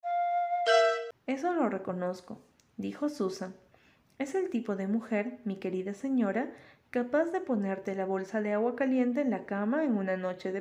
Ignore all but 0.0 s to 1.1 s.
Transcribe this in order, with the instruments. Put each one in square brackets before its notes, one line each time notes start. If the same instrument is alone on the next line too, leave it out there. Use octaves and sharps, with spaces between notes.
[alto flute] F5
[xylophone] A#4 G6 F#7 [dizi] E5